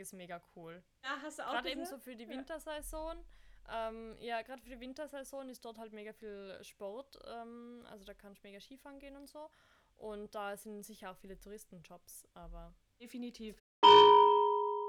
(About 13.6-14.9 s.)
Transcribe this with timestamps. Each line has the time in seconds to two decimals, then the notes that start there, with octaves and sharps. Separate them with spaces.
13.83 G#4 A#5 B5 G7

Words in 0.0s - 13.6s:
ist mega cool. Ja, hast du auch Gerade eben so für die Wintersaison. Ähm, ja, gerade für die Wintersaison ist dort halt mega viel Sport. Ähm, also da kannst du mega Skifahren gehen und so. Und da sind sicher auch viele Touristenjobs, aber Definitiv,